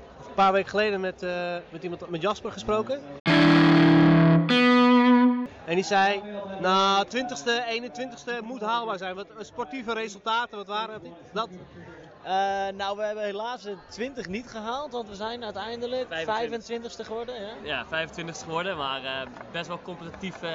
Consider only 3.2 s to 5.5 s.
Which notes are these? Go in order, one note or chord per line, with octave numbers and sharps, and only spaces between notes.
E3 D4 E4
B3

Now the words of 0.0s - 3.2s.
een paar weken geleden met, uh, met, iemand, met Jasper gesproken.